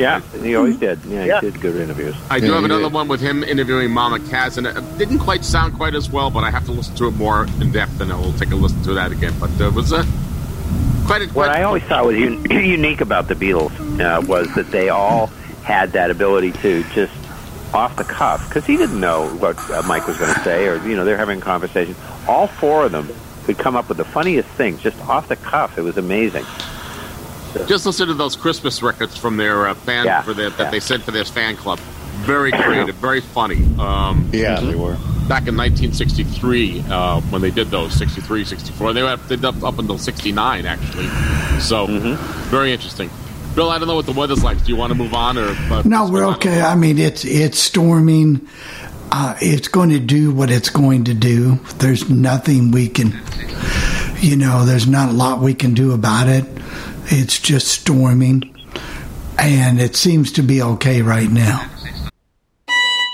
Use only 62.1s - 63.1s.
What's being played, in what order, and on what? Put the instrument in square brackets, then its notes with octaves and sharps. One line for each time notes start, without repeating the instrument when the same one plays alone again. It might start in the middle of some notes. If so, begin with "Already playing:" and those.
[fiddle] B5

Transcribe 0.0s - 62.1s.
Yeah, he always did. Yeah, Yeah. he did good interviews. I do Yeah, have another did. one with him interviewing Mama Cass, and it didn't quite sound quite as well, but I have to listen to it more in depth, and I'll take a listen to that again. But uh, it was uh, quite a What quite, I always thought was un- unique about the Beatles uh, was that they all had that ability to just off the cuff, because he didn't know what uh, Mike was going to say, or you know they're having a conversation. All four of them could come up with the funniest things just off the cuff. It was amazing. Just listen to those Christmas records from their uh, fan Yeah, for their, that yeah. they sent for their fan club. Very creative, very funny. Um, Yeah, they were. back in 1963 uh, when they did those 63 64 they were they did up, up until 69 actually so very interesting bill i don't know what the weather's like do you want to move on or uh, No, we're okay. I mean, it's it's storming. Uh, it's going to do what it's going to do. There's nothing we can, you know, there's not a lot we can do about it. It's just storming, and it seems to be okay right now.